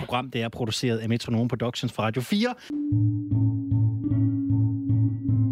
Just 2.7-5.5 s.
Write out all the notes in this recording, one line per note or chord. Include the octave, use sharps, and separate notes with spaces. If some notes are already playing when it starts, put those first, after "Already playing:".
Already playing: D4
A2
A2 C#4
A2
D4
A2 C#4
A2
A2 C#4
C#4
A2 C4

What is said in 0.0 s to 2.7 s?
program det er produceret af Metronome Productions fra Radio 4,